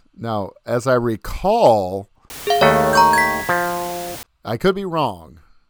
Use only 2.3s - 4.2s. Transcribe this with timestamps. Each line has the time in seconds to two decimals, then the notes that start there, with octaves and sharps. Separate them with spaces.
2.47 G#4 F5
2.61 D#2 D#3 A3 C#5
2.93 A#5 C#6 G6
3.13 G#6 B6
3.49 F3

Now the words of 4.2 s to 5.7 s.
I could be wrong.